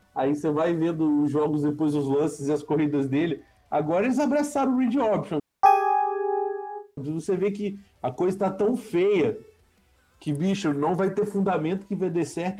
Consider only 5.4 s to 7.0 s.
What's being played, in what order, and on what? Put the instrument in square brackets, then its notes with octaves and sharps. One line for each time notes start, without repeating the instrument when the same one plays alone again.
[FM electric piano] G4 G#4 G#5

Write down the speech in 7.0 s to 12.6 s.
Você vê que a coisa tá tão feia que, bicho, não vai ter fundamento que vai dar certo.